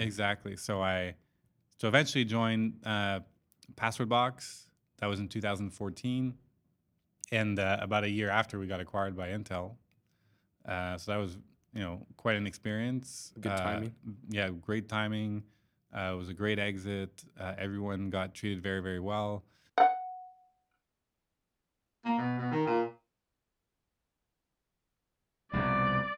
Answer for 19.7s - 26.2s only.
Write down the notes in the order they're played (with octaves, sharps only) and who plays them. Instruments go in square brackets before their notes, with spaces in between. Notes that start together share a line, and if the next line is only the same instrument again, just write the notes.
[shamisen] F#5
[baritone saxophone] A#3
B2
B2
D#3
A#2
[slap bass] C2 F2 B2 [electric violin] D5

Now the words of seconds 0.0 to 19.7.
Exactly. So I, so eventually joined uh, Password Box. That was in 2014, and uh, about a year after we got acquired by Intel. Uh, so that was you know quite an experience. Good Uh, timing. yeah, great timing. Uh, it was a great exit. Uh, everyone got treated very very well,